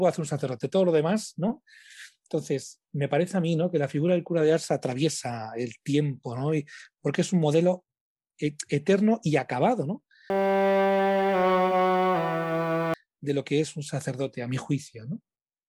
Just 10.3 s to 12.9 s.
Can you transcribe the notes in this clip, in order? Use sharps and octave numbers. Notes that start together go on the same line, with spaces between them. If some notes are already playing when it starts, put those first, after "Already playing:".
Already playing: G3
F#3
F#3
E3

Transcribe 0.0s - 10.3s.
puede hacer un sacerdote. Todo lo demás, ¿no? Entonces, me parece a mí ¿no? que la figura del cura de Ars atraviesa el tiempo, ¿no? Y, porque es un modelo eterno y acabado, ¿no?